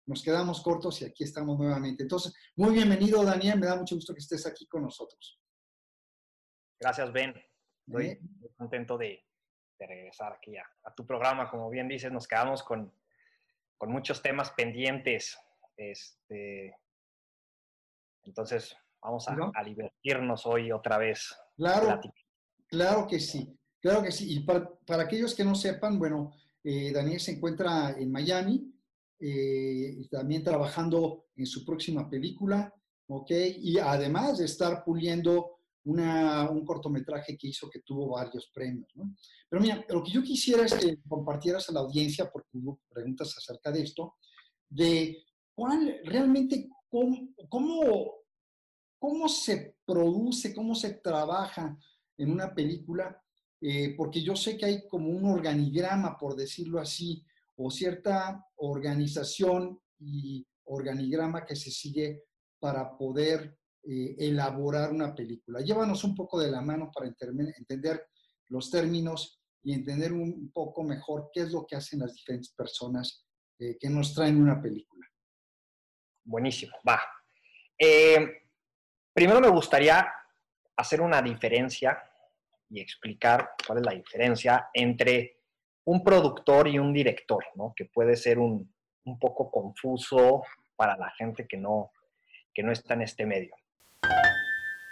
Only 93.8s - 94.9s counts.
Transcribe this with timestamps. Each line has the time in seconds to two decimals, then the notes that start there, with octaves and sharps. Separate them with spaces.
94.04 G6
94.10 F#5
94.17 F5
94.24 A6